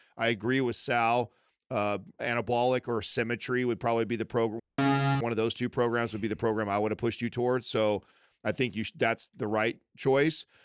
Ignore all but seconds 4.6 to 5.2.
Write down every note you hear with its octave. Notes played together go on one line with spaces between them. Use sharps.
C#3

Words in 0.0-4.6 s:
I agree with Sal. Uh, anabolic or symmetry would probably be the program.